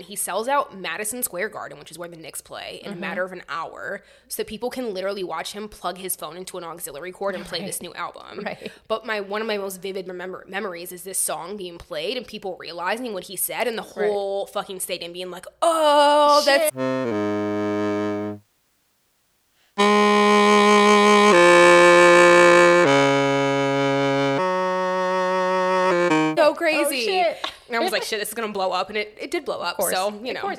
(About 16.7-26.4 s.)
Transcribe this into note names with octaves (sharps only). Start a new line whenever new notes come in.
C3
A#2
G#2
G#3
F3
C#3
F#3
F3
D#3